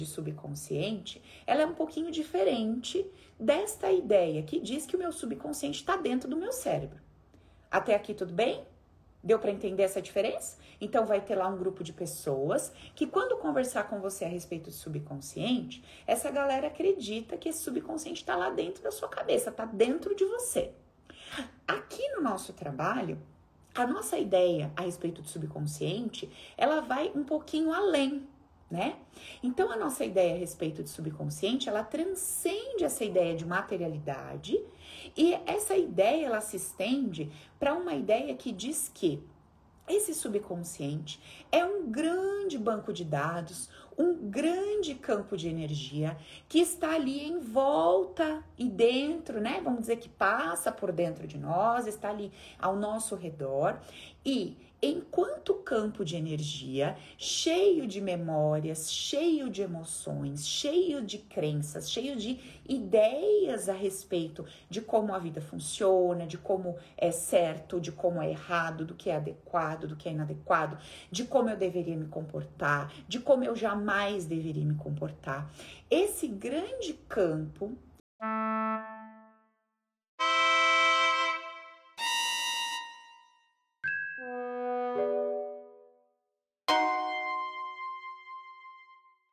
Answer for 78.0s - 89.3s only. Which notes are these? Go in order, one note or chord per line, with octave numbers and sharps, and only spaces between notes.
A3
E4 C5
A#5 B5
G6 G#6 E7
B3
G#4 D5
D#4 F#4 F#5 C6